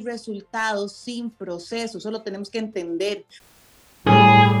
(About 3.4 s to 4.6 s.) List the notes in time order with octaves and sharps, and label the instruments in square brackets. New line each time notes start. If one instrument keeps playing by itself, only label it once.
[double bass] A2 G3 [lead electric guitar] G#4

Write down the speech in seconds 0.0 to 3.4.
resultados sin proceso, eso lo tenemos que entender.